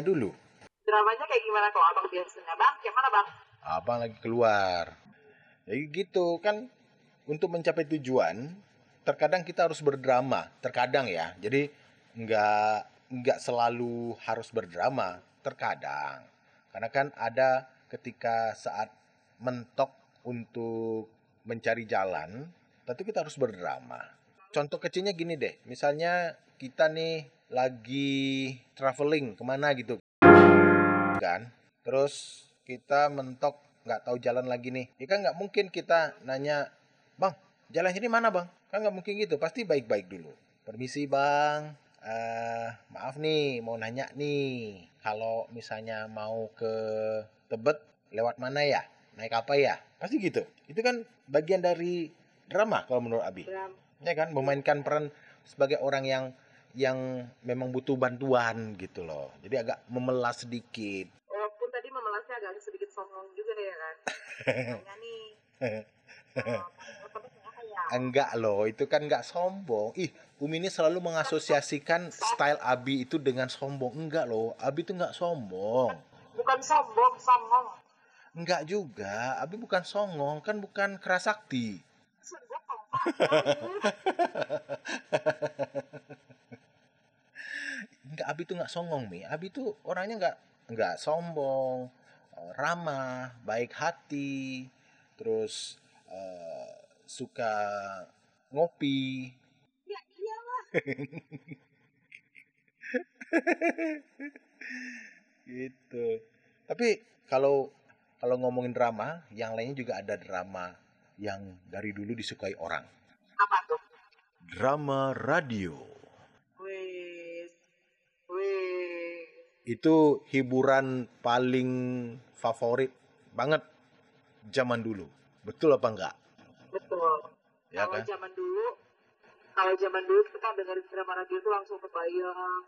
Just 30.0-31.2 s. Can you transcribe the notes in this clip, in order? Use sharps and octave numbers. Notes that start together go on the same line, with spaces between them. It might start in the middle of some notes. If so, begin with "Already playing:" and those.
G2 F3 G#3 F4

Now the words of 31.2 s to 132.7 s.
kan, terus kita mentok nggak tahu jalan lagi nih, ya kan nggak mungkin kita nanya, bang, jalan ini mana bang? Kan nggak mungkin gitu, pasti baik-baik dulu. Permisi bang, uh, maaf nih mau nanya nih, kalau misalnya mau ke Tebet lewat mana ya? Naik apa ya? Pasti gitu. Itu kan bagian dari drama kalau menurut Abi. Drama. Ya kan, memainkan peran sebagai orang yang yang memang butuh bantuan gitu loh. Jadi agak memelas sedikit. Walaupun tadi memelasnya agak sedikit songong juga deh ya kan. Nanya nih. Oh, Enggak loh, itu kan enggak sombong. Ih, Umi ini selalu mengasosiasikan style Abi itu dengan sombong. Enggak loh, Abi itu enggak sombong. Bukan sombong, songong. Enggak juga, Abi bukan songong, kan bukan kerasakti. enggak Abi tuh enggak songong mi. Abi tuh orangnya enggak enggak sombong eh, ramah baik hati terus uh, suka ngopi. Ya iyalah. Gitu. Tapi kalau kalau ngomongin drama yang lainnya juga ada drama yang dari dulu disukai orang. Apa tuh? Drama radio. Wih wih itu hiburan paling favorit banget zaman dulu. Betul apa enggak? Betul. Ya kalau kan? zaman dulu kalau zaman dulu kita dengerin drama radio itu langsung kebayang